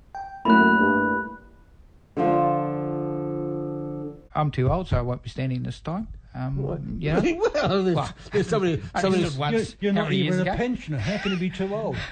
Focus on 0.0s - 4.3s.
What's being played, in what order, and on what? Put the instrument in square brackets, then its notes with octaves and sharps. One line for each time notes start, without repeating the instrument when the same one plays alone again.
[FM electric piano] G5
[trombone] F#2 [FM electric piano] A3 A#3 E4 [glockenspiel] B5 F#6
[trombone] G2
[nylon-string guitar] D3 F3 F4